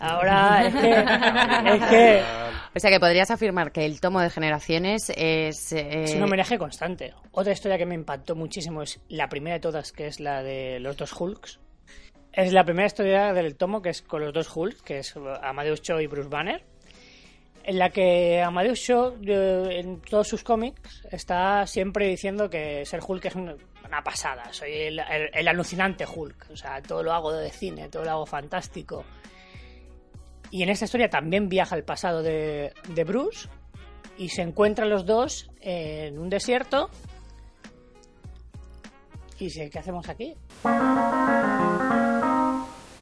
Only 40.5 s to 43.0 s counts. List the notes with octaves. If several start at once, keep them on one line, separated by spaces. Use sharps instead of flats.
A#3 C#4
C4 D#4
A#3 C#4
C4 D#4
A#3 C#4
G#3 C4
F3 G#3
C4
A#3 C#4
C4 D#4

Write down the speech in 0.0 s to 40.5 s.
Ahora es que, es que O sea que podrías afirmar que el tomo de generaciones es... eh, es un homenaje constante. Otra historia que me impactó muchísimo es la primera de todas, que es la de los dos Hulks. Es la primera historia del tomo que es con los dos Hulks, que es Amadeus Cho y Bruce Banner. En la que Amadeus eh, en todos sus cómics, está siempre diciendo que ser Hulk es un- una pasada. Soy el alucinante Hulk. O sea, todo lo hago de cine, todo lo hago fantástico. Y en esta historia también viaja al pasado de, de Bruce y se encuentran los dos en un desierto. Y dice, ¿qué hacemos aquí?